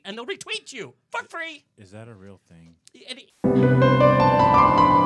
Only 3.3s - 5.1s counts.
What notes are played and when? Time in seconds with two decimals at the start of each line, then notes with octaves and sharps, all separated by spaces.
3.44 C3 G3 B3
3.63 B4
3.82 C5
4.00 D5
4.20 A5
4.39 B5
4.54 D6
4.58 C6
4.78 B5